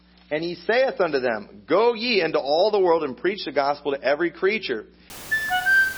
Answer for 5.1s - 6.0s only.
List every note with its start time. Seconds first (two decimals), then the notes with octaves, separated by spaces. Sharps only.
5.31 A6
5.50 F#5
5.65 G6